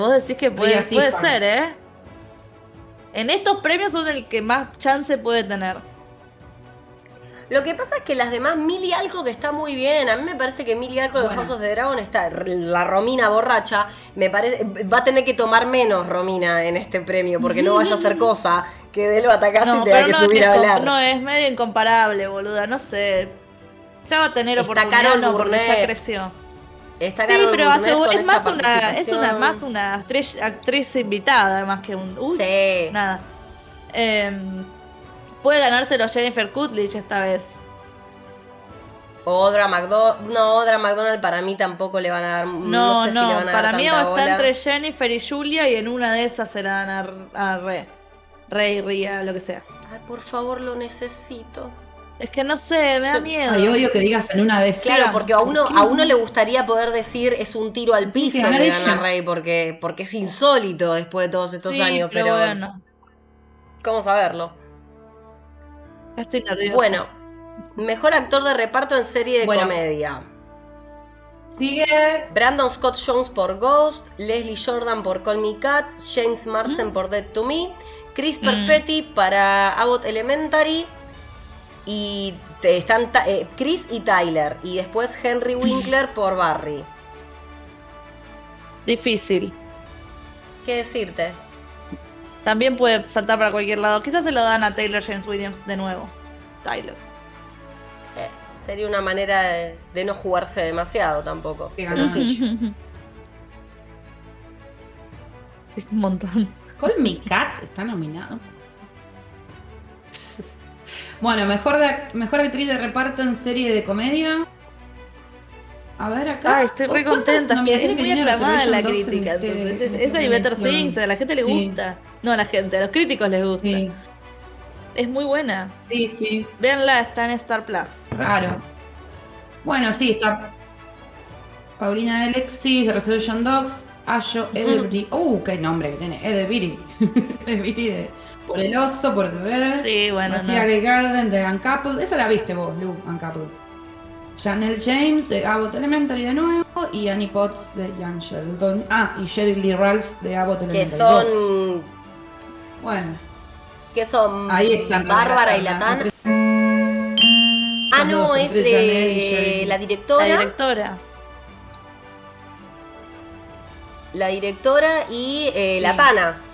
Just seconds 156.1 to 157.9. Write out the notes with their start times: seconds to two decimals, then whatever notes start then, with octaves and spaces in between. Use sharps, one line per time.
156.24 A3 C#5
157.18 A#3 F7 G7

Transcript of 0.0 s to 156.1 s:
Vos decís que puede, puede ser, ¿eh? En estos premios son el que más chance puede tener. Lo que pasa es que las demás, Millie Alco que está muy bien. A mí me parece que Millie Alco de Bueno. House of the Dragon está. La Romina borracha, me parece. Va a tener que tomar menos Romina en este premio, porque no vaya a hacer cosa que dé el batacazo y tenga que no, subir es a hablar. no, es medio incomparable, boluda. No sé. Ya va a tener Está oportunidad, no, porque ya creció. Está Sí, pero hace- es más una, es una más una actriz, actriz invitada más que un. Uy, Sí. nada. Em, puede ganárselo Jennifer Coolidge esta vez. Odra McDonald. No, Odra McDonald para mí tampoco le van a dar. No, No, sé no, si le van a para dar mí tanta está bola. entre Jennifer y Julia y en una de esas se la dan a, a Re. Rey, Ría, lo que sea. Ay, por favor, lo necesito. Es que no sé, me da miedo. Ay, odio que digas en una de esas. Claro, porque a uno, ¿Por qué a uno le gustaría poder decir es un tiro al piso que gana ella. Rey, porque, porque es insólito después de todos estos Sí, años, pero, bueno, ¿cómo saberlo? estoy nerviosa. Bueno, mejor actor de reparto en serie de Bueno. comedia. Sigue. Brandon Scott Jones por Ghost, Leslie Jordan por Call Me Cat, James Marsden por Dead to Me, Chris Mm. Perfetti para Abbott Elementary y te- están Ta- eh, Chris y Tyler y después Henry Winkler por Barry. Difícil. ¿Qué decirte? También puede saltar para cualquier lado. Quizás se lo dan a Taylor James Williams de nuevo. Tyler. Eh, sería una manera de, de no jugarse demasiado tampoco. Es un montón. Call Me Cat está nominado. Bueno, mejor, de- mejor actriz de reparto en serie de comedia. A ver acá. Ay, estoy re ¿Cuántas contenta. Es que es muy aclamada la crítica. este- entonces, esa y Better? Things, a la gente le Sí. gusta. No a la gente, a los críticos les gusta. Sí, Es muy buena. sí, sí. Véanla, está en Star Plus. Raro. Bueno, sí, está Paulina Alexis de Resolution Dogs, Ayo Edebri. Uh, qué nombre que tiene, Edebiri. Edebiri de Por el oso, por ver. Sí, bueno, Marcia no. Gay Garden de Uncoupled. Esa la viste vos, Lu, Uncoupled. Chanel James de Abbott Elementary de nuevo. Y Annie Potts de Young Sheldon. Ah, y Sheryl Lee Ralph de Abbott Que Elementary. dos. son. Bueno, Que son Ahí están, Bárbara y la- la- Latán.